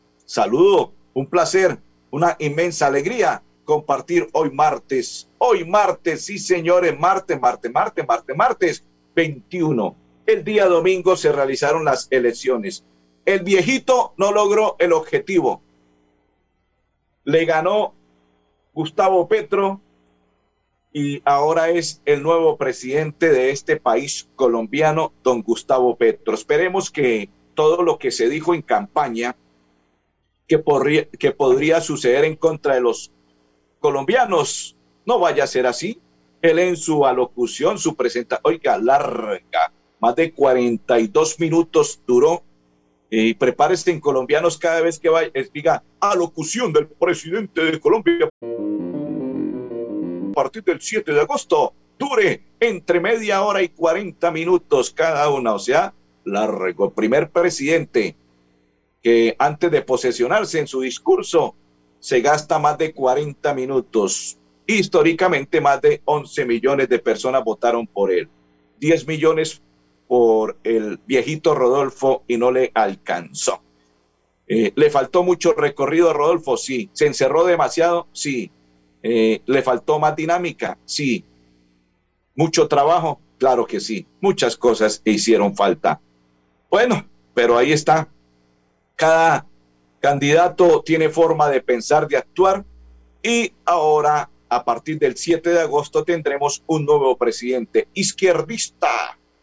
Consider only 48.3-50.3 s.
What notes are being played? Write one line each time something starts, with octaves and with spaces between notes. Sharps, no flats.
A#2
G#2
F2
D3
G#1
C3
F1
B2
A#2
G#2
F2
G2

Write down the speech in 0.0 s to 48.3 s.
saludo, un placer, una inmensa alegría compartir hoy martes. Hoy martes, sí señores, martes, martes, martes, martes, martes 21. El día domingo se realizaron las elecciones. El viejito no logró el objetivo. Le ganó Gustavo Petro y ahora es el nuevo presidente de este país colombiano, don Gustavo Petro. Esperemos que todo lo que se dijo en campaña, que, podría, que podría suceder en contra de los colombianos, no vaya a ser así. Él en su alocución, su presentación, oiga, larga, más de 42 minutos duró. Y prepárese en colombianos cada vez que vaya, diga, alocución del presidente de Colombia a